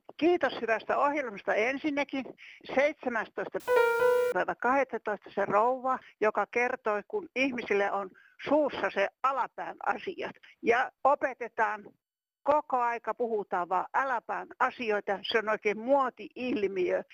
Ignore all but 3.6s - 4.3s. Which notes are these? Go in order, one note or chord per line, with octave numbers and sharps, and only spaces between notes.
B4
A#4
B4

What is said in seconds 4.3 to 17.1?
päivä 12. se rouva, joka kertoi, kun ihmisille on suussa se alapään asiat. Ja opetetaan koko aika puhutaan vaan äläpään asioita. Se on oikein muoti-ilmiö,